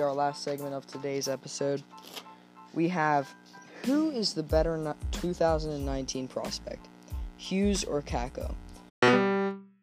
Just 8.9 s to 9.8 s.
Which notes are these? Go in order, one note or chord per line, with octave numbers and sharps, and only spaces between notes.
B2
B3
G3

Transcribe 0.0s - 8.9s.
our last segment of today's episode. We have who is the better 2019 prospect, Hughes or Kakko?